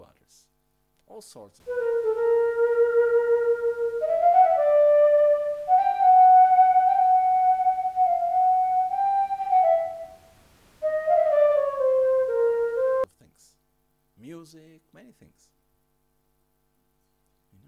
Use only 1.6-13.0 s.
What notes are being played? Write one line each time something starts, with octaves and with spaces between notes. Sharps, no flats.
B4
A#4
A4
A#4
D#5
E5
F5
F#5
E5
D5
F#5
G5
F#5
G5
F#5
F#5
F5
F5
F#5
G5
G5
F#5
E5
D#5
F5
E5
D#5
D5
D5
C#5
C#5
C5
A#4
C5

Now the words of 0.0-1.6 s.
others. All sorts